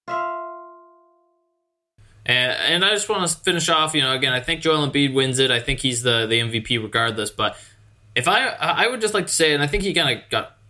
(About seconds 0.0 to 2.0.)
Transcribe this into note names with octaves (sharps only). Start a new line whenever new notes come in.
F4 E5 F5